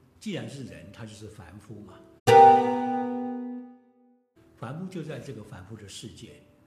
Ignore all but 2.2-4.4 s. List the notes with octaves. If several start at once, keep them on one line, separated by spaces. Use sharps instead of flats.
B3 G4 A#4